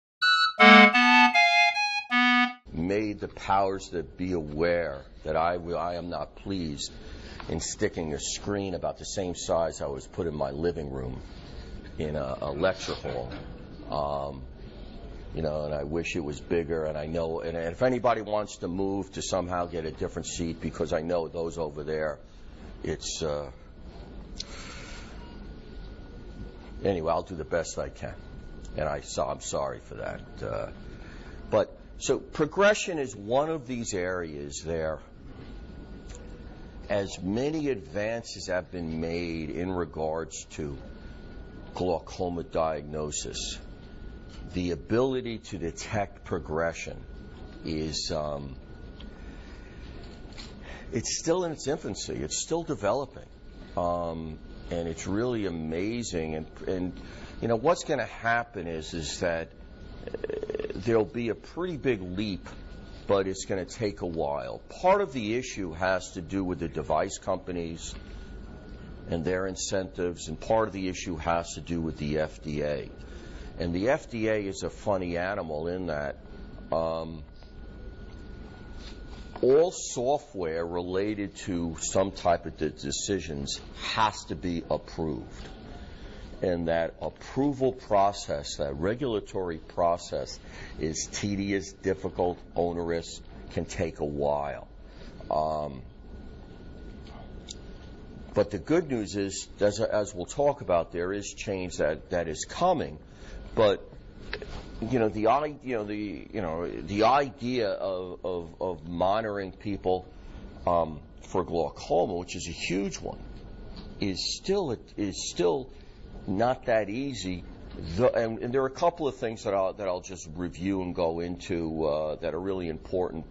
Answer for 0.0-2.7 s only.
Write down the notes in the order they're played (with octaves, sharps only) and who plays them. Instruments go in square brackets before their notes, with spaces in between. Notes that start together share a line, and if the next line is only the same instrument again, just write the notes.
[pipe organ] E6 F#6
G#3 A#3 A4 F#5
B3 A5
F5 G#5
G#5
B3